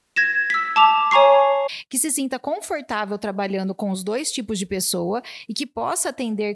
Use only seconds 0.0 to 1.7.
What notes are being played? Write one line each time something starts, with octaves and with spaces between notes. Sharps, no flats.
G#6 A#6 E7
E6 B6
A5 D6 F7
C#5 G#5 A#5 C#6 C7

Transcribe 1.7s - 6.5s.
que se sinta confortável trabalhando com os dois tipos de pessoa e que possa atender